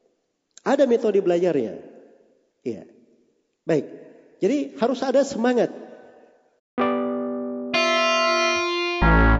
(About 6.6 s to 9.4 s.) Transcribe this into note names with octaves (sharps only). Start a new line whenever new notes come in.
B3 G4 D5
F4 E5
A1 C#4 A#5